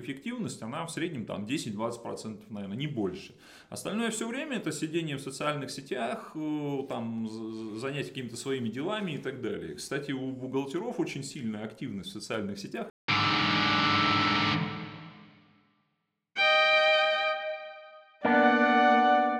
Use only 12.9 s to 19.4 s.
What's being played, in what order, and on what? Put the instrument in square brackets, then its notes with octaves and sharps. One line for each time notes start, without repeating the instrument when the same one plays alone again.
[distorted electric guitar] G#2 D3
[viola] D#5 G5
[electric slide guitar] A#3 [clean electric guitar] B3 D4 [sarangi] D5 [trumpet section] F#5